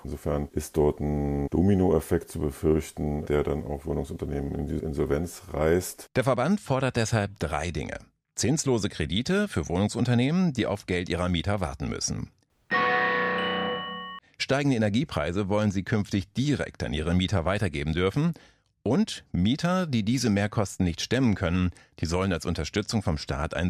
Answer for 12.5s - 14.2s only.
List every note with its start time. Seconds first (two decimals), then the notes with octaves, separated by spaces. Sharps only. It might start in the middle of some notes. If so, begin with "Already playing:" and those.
12.71 F#2 B4 F#5 C#6 A#6
13.38 F#7